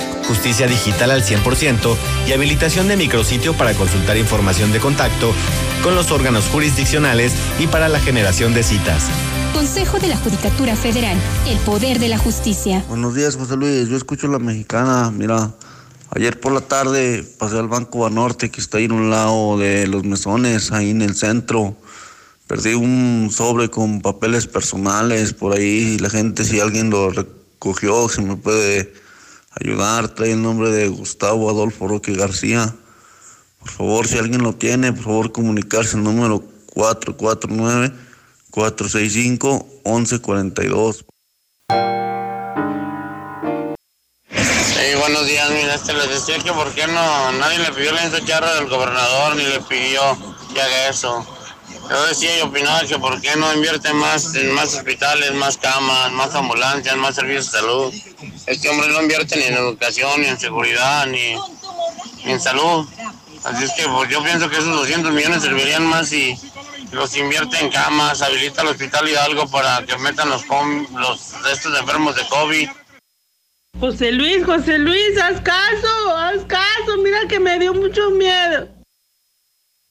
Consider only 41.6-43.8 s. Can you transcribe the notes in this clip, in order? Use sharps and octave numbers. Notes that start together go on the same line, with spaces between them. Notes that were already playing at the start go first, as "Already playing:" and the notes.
A#2 G3 A#3 F4 G5
G2 D3 G#3 D#4
D#3 A#3 D4 F4